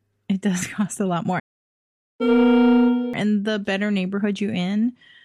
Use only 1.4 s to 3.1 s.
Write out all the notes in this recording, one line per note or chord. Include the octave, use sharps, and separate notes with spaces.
B3 A#4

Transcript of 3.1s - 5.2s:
And the better neighborhood you in,